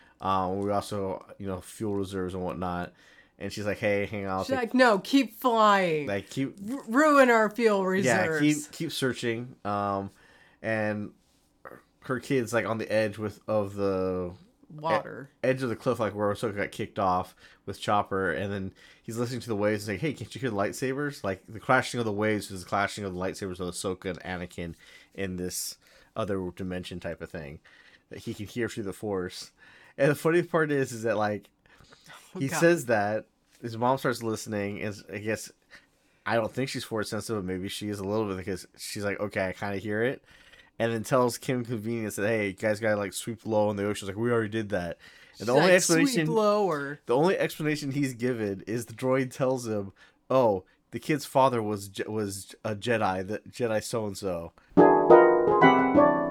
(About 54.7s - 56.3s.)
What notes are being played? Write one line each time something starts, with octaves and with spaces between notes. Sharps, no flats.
D4 E4 F#4 G#4 A#4 G#5
F4 A#4 B4 D#5 F#5 G5
G#4 C5
C4 G4 E5 F#5 B5
F#5
D4 E4 C#5 D5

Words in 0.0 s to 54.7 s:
Um, we also, you know, fuel reserves and whatnot." And she's like, "Hey, hang on, She's take- like, no, keep flying. like keep R- ruin our fuel reserves. yeah reserves. keep keep searching um and her kid's like on the edge with of the Water. edge of the cliff like where Ahsoka got kicked off with Chopper and then he's listening to the waves and like hey can't you hear the lightsabers like the crashing of the waves is the clashing of the lightsabers of Ahsoka and Anakin in this other dimension type of thing that he can hear through the force and the funny part is is that like oh, he God. says that his mom starts listening is I guess I don't think she's force sensitive, but maybe she is a little bit because she's like, okay, I kind of hear it, and then tells Kim Convenience that hey, you guys gotta like sweep low in the ocean. Like, we already did that, and She's the only like, explanation, Sweep lower. the only explanation he's given is the droid tells him, oh, the kid's father was Je- was a Jedi, the Jedi so and so.